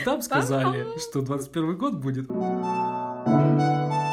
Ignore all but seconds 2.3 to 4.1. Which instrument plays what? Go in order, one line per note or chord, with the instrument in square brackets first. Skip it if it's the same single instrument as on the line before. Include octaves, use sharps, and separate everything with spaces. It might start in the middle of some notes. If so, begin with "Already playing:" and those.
Already playing: [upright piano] B2 F#3 A3 F#4
[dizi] F#5
A5
[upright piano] D3 B3 E4 [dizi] F#5
[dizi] F#5
A5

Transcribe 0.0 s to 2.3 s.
там сказали, что 21 год будет